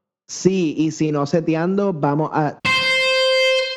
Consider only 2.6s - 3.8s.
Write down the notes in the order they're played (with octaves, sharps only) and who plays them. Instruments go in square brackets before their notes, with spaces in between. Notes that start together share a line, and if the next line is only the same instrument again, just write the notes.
[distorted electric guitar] C5